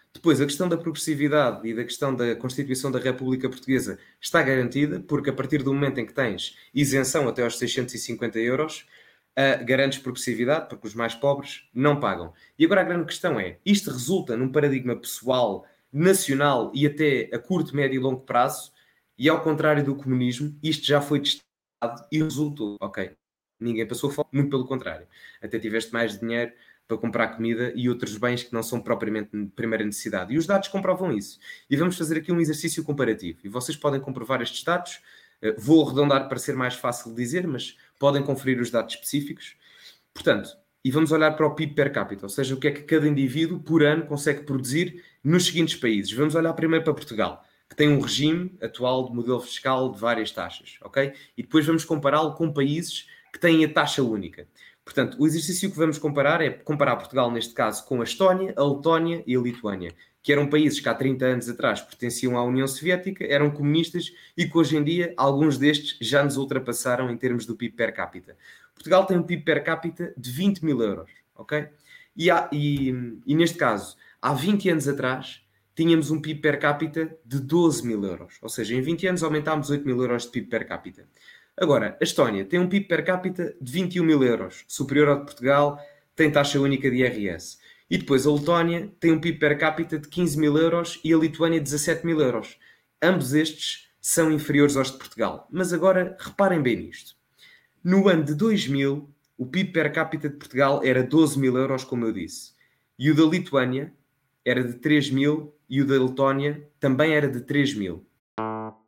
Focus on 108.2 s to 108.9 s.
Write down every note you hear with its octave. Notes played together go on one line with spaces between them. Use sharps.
A2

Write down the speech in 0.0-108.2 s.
Depois, a questão da progressividade e da questão da Constituição da República Portuguesa está garantida, porque a partir do momento em que tens isenção até aos 650 euros, uh, garantes progressividade, porque os mais pobres não pagam. E agora a grande questão é: isto resulta num paradigma pessoal, nacional e até a curto, médio e longo prazo, e ao contrário do comunismo, isto já foi testado e resultou. Ok, ninguém passou fome, muito pelo contrário. Até tiveste mais dinheiro para comprar comida e outros bens que não são propriamente de primeira necessidade. E os dados comprovam isso. E vamos fazer aqui um exercício comparativo. E vocês podem comprovar estes dados. Eh, vou arredondar para ser mais fácil de dizer, mas podem conferir os dados específicos. Portanto, e vamos olhar para o PIB per capita, ou seja, o que é que cada indivíduo por ano consegue produzir nos seguintes países. Vamos olhar primeiro para Portugal, que tem um regime atual de modelo fiscal de várias taxas, ok? E depois vamos compará-lo com países que têm a taxa única. Portanto, o exercício que vamos comparar é comparar Portugal, neste caso, com a Estónia, a Letónia e a Lituânia, que eram países que há 30 anos atrás pertenciam à União Soviética, eram comunistas e que hoje em dia alguns destes já nos ultrapassaram em termos do PIB per capita. Portugal tem um PIB per capita de 20 mil euros, ok? E, há, e, e neste caso, há 20 anos atrás, tínhamos um PIB per capita de 12 mil euros. Ou seja, em 20 anos aumentámos 8 mil euros de PIB per capita. Agora, a Estónia tem um PIB per capita de 21 mil euros, superior ao de Portugal, tem taxa única de IRS. E depois a Letónia tem um PIB per capita de 15 mil euros e a Lituânia 17 mil euros. Ambos estes são inferiores aos de Portugal. Mas agora reparem bem nisto. No ano de 2000, o PIB per capita de Portugal era 12 mil euros, como eu disse. E o da Lituânia era de 3 mil e o da Letónia também era de 3 mil.